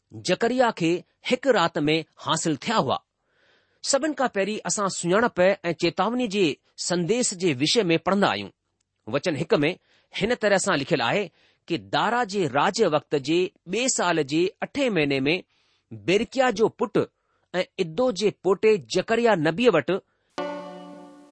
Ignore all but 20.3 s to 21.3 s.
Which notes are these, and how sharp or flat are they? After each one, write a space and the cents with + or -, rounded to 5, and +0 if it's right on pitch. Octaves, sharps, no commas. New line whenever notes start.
F#3 -45 D4 -15 F#4 -30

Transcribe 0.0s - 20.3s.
जकरिया खे हिकु राति में हासिल थिया हुआ सभिनि खां पहिरीं असां सुञाणप ऐं चेतावनी जे संदेश जे विषय में पढ़ंदा आहियूं वचन हिक में हिन तरह सां लिखियलु आहे कि दारा जे राज वक़्त जे ॿिए साल जे अठे महीने में बेरकिया जो पुटु ऐं इदो जे पोटे जकरिया नबीअ वटि